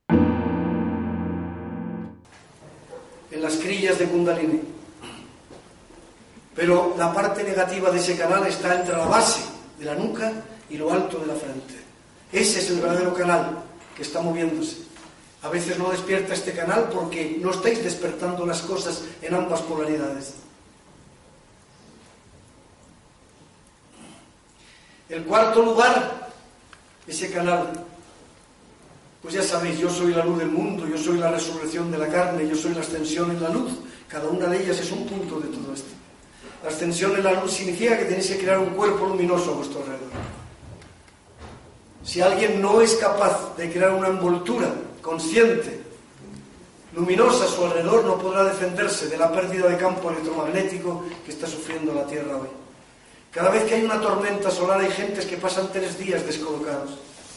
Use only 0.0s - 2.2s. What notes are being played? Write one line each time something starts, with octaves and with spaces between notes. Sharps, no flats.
F2 A2 A#3 B3 D4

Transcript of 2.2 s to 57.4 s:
en las crillas de Kundalini. Pero la parte negativa de ese canal está entre la base de la nuca y lo alto de la frente. Ese es el verdadero canal que está moviéndose. A veces no despierta este canal porque no estáis despertando las cosas en ambas polaridades. El cuarto lugar, ese canal. Pues ya sabéis, yo soy la luz del mundo, yo soy la resurrección de la carne, yo soy la ascensión en la luz. Cada una de ellas es un punto de todo esto. La ascensión en la luz significa que tenéis que crear un cuerpo luminoso a vuestro alrededor. Si alguien no es capaz de crear una envoltura consciente, luminosa a su alrededor, no podrá defenderse de la pérdida de campo electromagnético que está sufriendo la Tierra hoy. Cada vez que hay una tormenta solar hay gentes que pasan tres días descolocados.